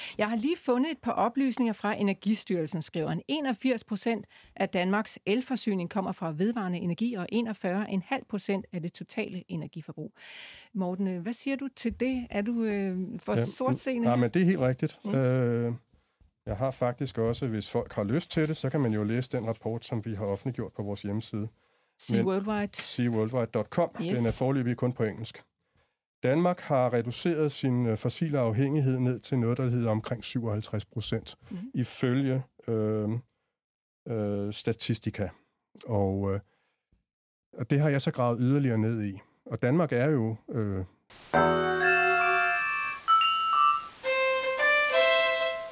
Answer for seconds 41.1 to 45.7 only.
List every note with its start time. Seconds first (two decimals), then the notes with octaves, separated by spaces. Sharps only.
41.34 E2 F#4 G#4 F#5 E6 G6
41.80 F5 G#6 A6 E7
42.20 C#6 D6 D7
43.08 E6
43.21 F7
43.53 D6
44.03 C5
44.58 D5
44.91 C5 E5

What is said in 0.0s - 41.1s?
Jeg har lige fundet et par oplysninger fra Energistyrelsen, skriver han. 81 procent af Danmarks elforsyning kommer fra vedvarende energi, og 41,5 procent af det totale energiforbrug. Morten, øh, hvad siger du til det? Er du øh, for ja, sortseende Ja, men det er helt rigtigt. Mm. Øh, jeg har faktisk også, hvis folk har lyst til det, så kan man jo læse den rapport, som vi har offentliggjort på vores hjemmeside. SeaWorldwide. SeaWorldwide.com. Yes. Den er forløbig kun på engelsk. Danmark har reduceret sin øh, fossile afhængighed ned til noget, der hedder omkring 57 procent, mm. ifølge øh, øh, statistika. Og, øh, og det har jeg så gravet yderligere ned i. Og Danmark er jo, øh,